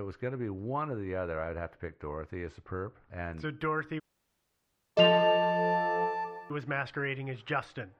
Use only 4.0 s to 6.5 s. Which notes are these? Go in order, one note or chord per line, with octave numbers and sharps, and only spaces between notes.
F3 A4 D#5 A5 D6 F7